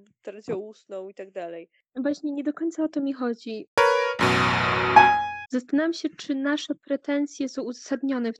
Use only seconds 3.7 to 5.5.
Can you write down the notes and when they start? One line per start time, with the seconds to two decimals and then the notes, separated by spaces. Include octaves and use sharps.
3.78 A#4 B4 C#5
4.19 A1 F#2 B2
4.96 G#5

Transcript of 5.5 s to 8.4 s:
Zastanawiam się, czy nasze pretensje są uzasadnione.